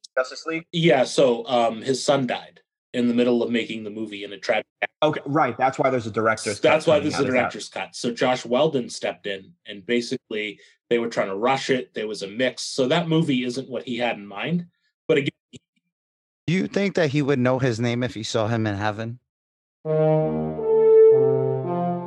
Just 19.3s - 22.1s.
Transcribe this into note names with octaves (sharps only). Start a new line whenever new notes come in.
D#3
D#2
A4
C3
F3